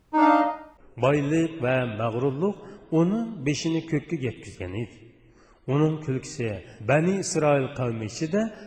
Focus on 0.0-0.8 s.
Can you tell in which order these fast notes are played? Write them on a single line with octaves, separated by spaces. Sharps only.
D#4 D4 F5 D#5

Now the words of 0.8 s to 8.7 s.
boylik va mag'rurlik uni beshini ko'kka yetkazgan edi uning kulkisi bani isroil qavmi ichida